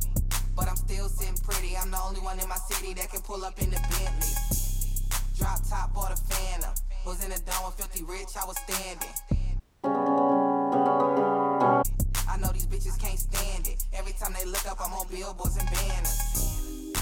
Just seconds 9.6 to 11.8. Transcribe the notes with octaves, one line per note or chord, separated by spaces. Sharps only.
C#3 G3 C#4
B3
C#4
B3
C#3 G3
C#3 G3 B3
C#4
B3
C#3 G3
B2 G3 C#4